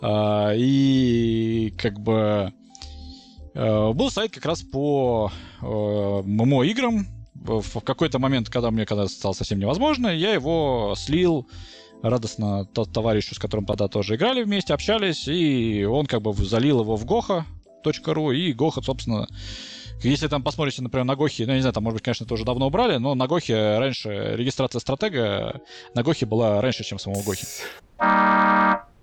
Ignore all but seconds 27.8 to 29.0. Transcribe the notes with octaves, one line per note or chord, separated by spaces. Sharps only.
G3 A#3 D#4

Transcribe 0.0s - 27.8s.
И как бы Э, был сайт как раз по э, ММО-играм. В какой-то момент, когда мне когда стало совсем невозможно, я его слил радостно тот товарищу, с которым тогда тоже играли вместе, общались, и он как бы залил его в goha.ru, и Goha, собственно, если там посмотрите, например, на Гохе, ну, я не знаю, там, может быть, конечно, это уже давно убрали, но на Гохе раньше регистрация стратега на Гохе была раньше, чем самого Гохи.